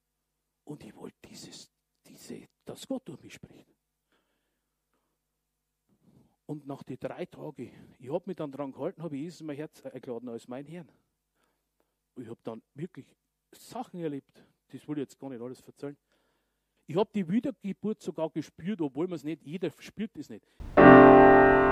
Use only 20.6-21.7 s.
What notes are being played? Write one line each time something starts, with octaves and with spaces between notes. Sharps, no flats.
C3 F3 A3 D4 G4